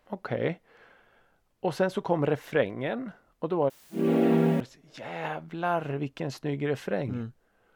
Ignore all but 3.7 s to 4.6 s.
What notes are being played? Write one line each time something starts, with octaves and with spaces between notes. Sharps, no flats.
E3 G3 A#3 C#4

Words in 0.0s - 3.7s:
okej. Okay. Och sen så kom refrängen. Och då var